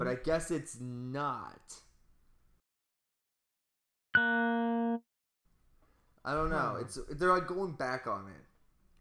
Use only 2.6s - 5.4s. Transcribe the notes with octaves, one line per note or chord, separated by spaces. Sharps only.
A#3 F#6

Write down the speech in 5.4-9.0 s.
I don't know. It's they're like going back on it.